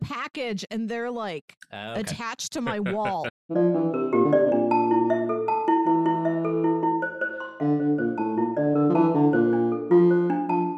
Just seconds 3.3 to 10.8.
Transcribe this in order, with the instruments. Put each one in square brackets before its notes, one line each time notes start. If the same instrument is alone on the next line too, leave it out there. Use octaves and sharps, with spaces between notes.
[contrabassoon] E3
[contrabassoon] F3 [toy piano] D5
[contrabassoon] E3 [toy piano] D4
[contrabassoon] C3 [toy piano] A#4
[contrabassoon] A#2 [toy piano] G4
[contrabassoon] D3
[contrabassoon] C3 [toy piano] D5
[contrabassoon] C3
[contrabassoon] A#2 [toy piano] D4
[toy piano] A5
E4
E5
A4
A5
E4
[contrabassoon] E3 [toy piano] E4
[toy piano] E4
E5
A4
E4
E4
C5
C5
C6
[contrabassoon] D3 [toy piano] F5
[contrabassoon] D3 [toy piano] C5
[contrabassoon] A#2 [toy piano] C5
[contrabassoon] A2 [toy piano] A5
[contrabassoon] A#2 [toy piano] E4
[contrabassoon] D3 [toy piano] D5
[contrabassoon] D3 [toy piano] A#4
[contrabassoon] F3
[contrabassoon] E3 [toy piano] A5
[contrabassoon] D3 [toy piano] E4
[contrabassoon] A#2 [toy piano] C5
[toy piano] D4
A4
[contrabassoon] F3 [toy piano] F4
[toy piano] C5
D4
[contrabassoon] F3 [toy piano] A5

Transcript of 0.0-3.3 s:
package and they're like Uh, okay. attached to my wall.